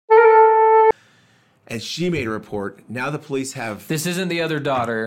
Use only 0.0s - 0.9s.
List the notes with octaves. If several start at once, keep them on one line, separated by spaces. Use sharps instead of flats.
A4
A#4
A4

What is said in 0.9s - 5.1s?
And she made a report. Now the police have this isn't the other daughter.